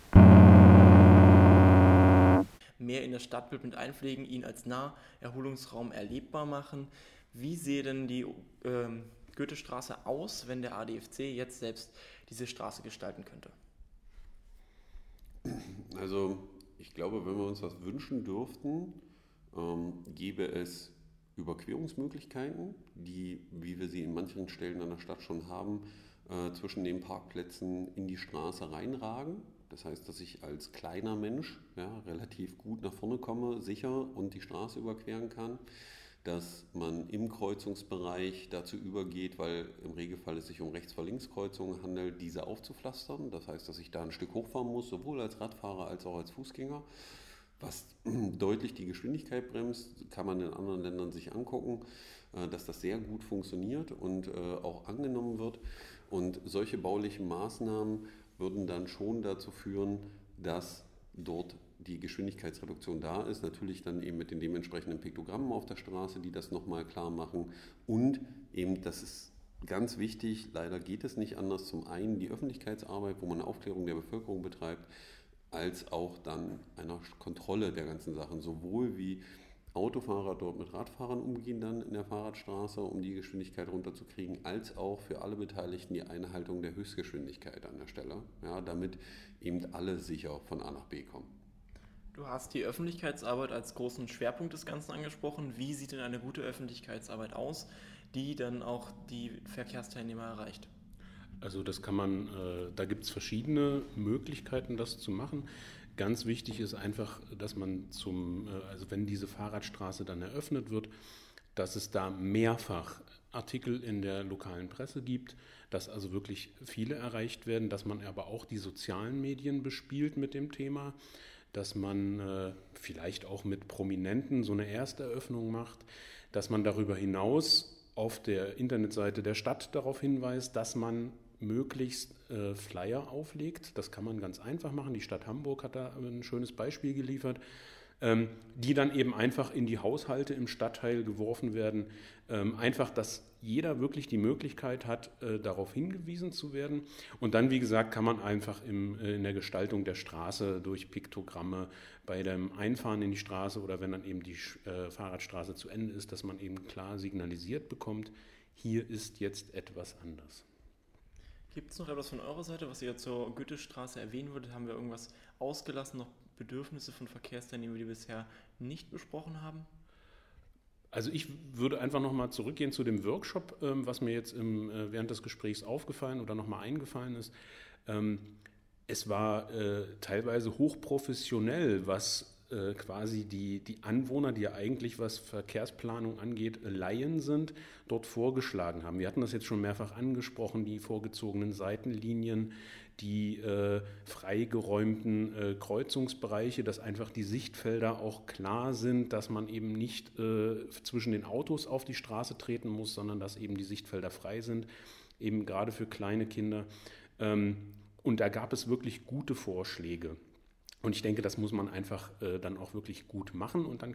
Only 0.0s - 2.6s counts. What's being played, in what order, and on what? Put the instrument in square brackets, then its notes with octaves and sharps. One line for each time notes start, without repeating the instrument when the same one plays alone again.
[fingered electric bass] F#2 A2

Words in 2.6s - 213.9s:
mehr in das Stadtbild mit einpflegen, ihn als Naherholungsraum erlebbar machen. Wie sehe denn die ähm, Goethestraße aus, wenn der ADFC jetzt selbst diese Straße gestalten könnte? Also ich glaube, wenn wir uns was wünschen dürften, ähm, gäbe es Überquerungsmöglichkeiten, die, wie wir sie in manchen Stellen an der Stadt schon haben, äh, zwischen den Parkplätzen in die Straße reinragen. Das heißt, dass ich als kleiner Mensch ja, relativ gut nach vorne komme, sicher und die Straße überqueren kann dass man im Kreuzungsbereich dazu übergeht, weil im Regelfall es sich um Rechts- vor Linkskreuzungen handelt, diese aufzupflastern. Das heißt, dass ich da ein Stück hochfahren muss, sowohl als Radfahrer als auch als Fußgänger. Was deutlich die Geschwindigkeit bremst, kann man in anderen Ländern sich angucken, äh, dass das sehr gut funktioniert und äh, auch angenommen wird. Und solche baulichen Maßnahmen würden dann schon dazu führen, dass dort die Geschwindigkeitsreduktion da ist. Natürlich dann eben mit den dementsprechenden Piktogrammen auf der Straße, die das nochmal klar machen. Und eben, das ist ganz wichtig, leider geht es nicht anders, zum einen die Öffentlichkeitsarbeit, wo man Aufklärung der Bevölkerung betreibt, als auch dann einer Kontrolle der ganzen Sachen, sowohl wie Autofahrer dort mit Radfahrern umgehen dann in der Fahrradstraße, um die Geschwindigkeit runterzukriegen, als auch für alle Beteiligten die Einhaltung der Höchstgeschwindigkeit an der Stelle, ja, damit eben alle sicher von A nach B kommen. Du hast die Öffentlichkeitsarbeit als großen Schwerpunkt des Ganzen angesprochen. Wie sieht denn eine gute Öffentlichkeitsarbeit aus, die dann auch die Verkehrsteilnehmer erreicht? Also das kann man, äh, da gibt es verschiedene Möglichkeiten, das zu machen. Ganz wichtig ist einfach, dass man zum, äh, also wenn diese Fahrradstraße dann eröffnet wird, dass es da mehrfach Artikel in der lokalen Presse gibt, dass also wirklich viele erreicht werden, dass man aber auch die sozialen Medien bespielt mit dem Thema, dass man äh, vielleicht auch mit Prominenten so eine Ersteröffnung macht, dass man darüber hinaus auf der Internetseite der Stadt darauf hinweist, dass man möglichst äh, Flyer auflegt. Das kann man ganz einfach machen. Die Stadt Hamburg hat da ein schönes Beispiel geliefert. Ähm, die dann eben einfach in die Haushalte im Stadtteil geworfen werden. Ähm, einfach, dass jeder wirklich die Möglichkeit hat, äh, darauf hingewiesen zu werden. Und dann, wie gesagt, kann man einfach im, äh, in der Gestaltung der Straße durch Piktogramme bei dem Einfahren in die Straße oder wenn dann eben die äh, Fahrradstraße zu Ende ist, dass man eben klar signalisiert bekommt, hier ist jetzt etwas anders. Gibt es noch etwas von eurer Seite, was ihr zur Goethestraße erwähnen würdet? Haben wir irgendwas ausgelassen, noch Bedürfnisse von Verkehrsteilnehmern, die wir bisher nicht besprochen haben? Also ich würde einfach nochmal zurückgehen zu dem Workshop, ähm, was mir jetzt im, äh, während des Gesprächs aufgefallen oder nochmal eingefallen ist. Ähm, es war äh, teilweise hochprofessionell, was äh, quasi die, die Anwohner, die ja eigentlich was Verkehrsplanung angeht, Laien sind, dort vorgeschlagen haben. Wir hatten das jetzt schon mehrfach angesprochen, die vorgezogenen Seitenlinien, die äh, freigeräumten äh, Kreuzungsbereiche, dass einfach die Sichtfelder auch klar sind, dass man eben nicht äh, zwischen den Autos auf die Straße treten muss, sondern dass eben die Sichtfelder frei sind, eben gerade für kleine Kinder. Ähm, und da gab es wirklich gute Vorschläge. Und ich denke, das muss man einfach äh, dann auch wirklich gut machen und dann